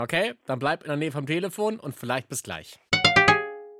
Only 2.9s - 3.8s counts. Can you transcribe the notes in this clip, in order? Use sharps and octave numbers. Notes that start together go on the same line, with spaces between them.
F#5
F5
G4
G#4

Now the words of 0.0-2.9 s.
Okay, dann bleib in der Nähe vom Telefon und vielleicht bis gleich.